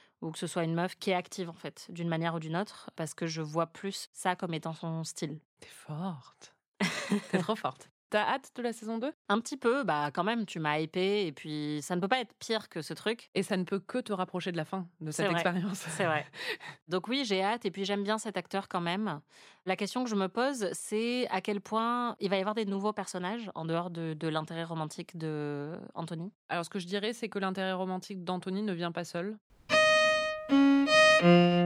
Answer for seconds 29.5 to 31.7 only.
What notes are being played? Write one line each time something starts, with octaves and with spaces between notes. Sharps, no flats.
D#5
C#4
D#5
F3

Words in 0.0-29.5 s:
ou que ce soit une meuf qui est active en fait, d'une manière ou d'une autre, parce que je vois plus ça comme étant son style. T'es forte. T'es trop forte. T'as hâte de la saison 2 Un petit peu, bah quand même, tu m'as hypé et puis ça ne peut pas être pire que ce truc. Et ça ne peut que te rapprocher de la fin de cette vrai. expérience. C'est vrai. Donc oui, j'ai hâte et puis j'aime bien cet acteur quand même. La question que je me pose, c'est à quel point il va y avoir des nouveaux personnages en dehors de, de l'intérêt romantique de Anthony? Alors, ce que je dirais, c'est que l'intérêt romantique d'Anthony ne vient pas seul.